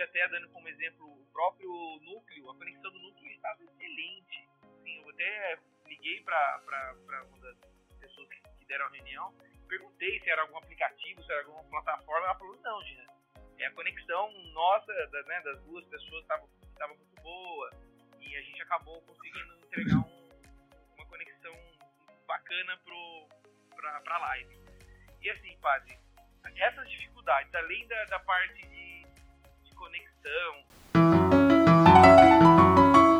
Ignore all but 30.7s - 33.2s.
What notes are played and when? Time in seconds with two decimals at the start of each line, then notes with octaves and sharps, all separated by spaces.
30.95 E3
31.12 F#2
31.32 C#4
31.50 E4
31.67 E3
31.86 F#2 A5
31.95 F#5
32.03 C#4 E5
32.18 E4 F#5
32.31 A5
32.41 E3 B5
32.58 F#2 C#6
32.77 C#4 B5
32.94 E4 C#6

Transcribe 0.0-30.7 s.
até dando como exemplo o próprio núcleo, a conexão do núcleo estava excelente. Assim, eu até liguei para uma das pessoas que deram a reunião, perguntei se era algum aplicativo, se era alguma plataforma, ela falou, não, Gina, é a conexão nossa, da, né, das duas pessoas estava muito boa, e a gente acabou conseguindo entregar um, uma conexão bacana para a live. E assim, padre, essas dificuldades, além da, da parte de conexão